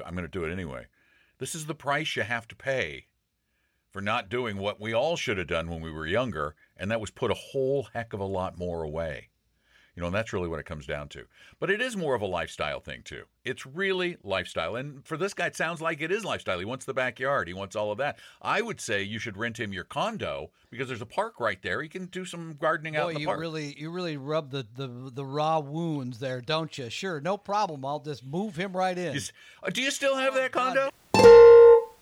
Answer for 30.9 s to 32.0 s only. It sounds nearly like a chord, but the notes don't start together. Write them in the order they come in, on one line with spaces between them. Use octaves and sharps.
A5 C5 A#4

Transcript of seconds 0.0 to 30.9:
I'm going to do it anyway. This is the price you have to pay for not doing what we all should have done when we were younger, and that was put a whole heck of a lot more away. You know, and that's really what it comes down to. But it is more of a lifestyle thing, too. It's really lifestyle. And for this guy, it sounds like it is lifestyle. He wants the backyard, he wants all of that. I would say you should rent him your condo because there's a park right there. He can do some gardening out Boy, in the you park. really you really rub the, the the raw wounds there, don't you? Sure, no problem. I'll just move him right in. Is- uh, do you still have that condo?